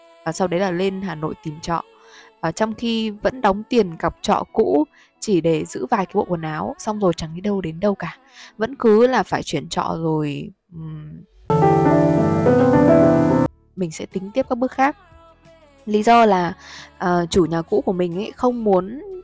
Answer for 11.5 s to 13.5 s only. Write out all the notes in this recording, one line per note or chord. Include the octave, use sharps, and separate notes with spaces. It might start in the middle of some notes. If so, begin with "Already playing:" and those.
Already playing: G1 E2 A4
E3 G4
D4
E3 E4
G2 A3
C3 B3
C4
E1 D4
E4
C3
C3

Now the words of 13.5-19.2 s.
mình sẽ tính tiếp các bước khác. Lý do là uh, chủ nhà cũ của mình ấy không muốn